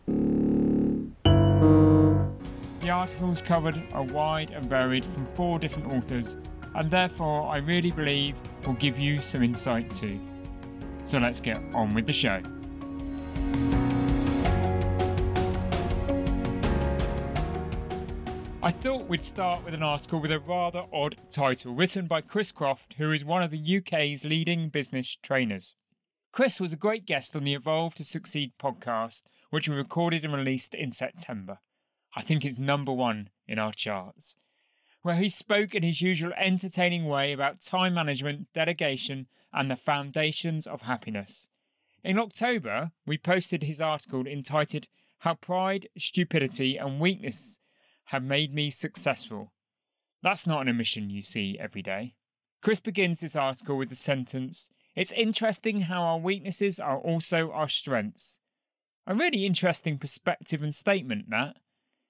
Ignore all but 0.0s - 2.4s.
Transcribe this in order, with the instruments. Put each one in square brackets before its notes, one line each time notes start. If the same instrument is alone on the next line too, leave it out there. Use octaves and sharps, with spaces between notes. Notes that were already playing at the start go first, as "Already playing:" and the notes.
[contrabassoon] D1
[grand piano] G1 E4 F#7
[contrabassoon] D#3